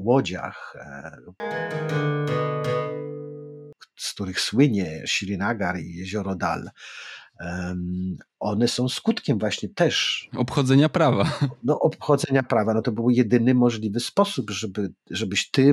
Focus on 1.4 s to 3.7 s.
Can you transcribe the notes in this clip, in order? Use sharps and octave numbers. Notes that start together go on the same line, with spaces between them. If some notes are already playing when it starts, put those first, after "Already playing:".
Already playing: G#3 A#3
E3
D#3
D3
B2
B2